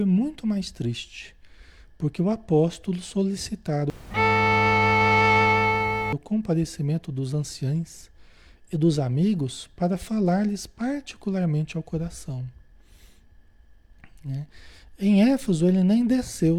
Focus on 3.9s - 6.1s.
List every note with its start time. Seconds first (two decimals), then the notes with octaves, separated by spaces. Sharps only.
4.13 G#2 A4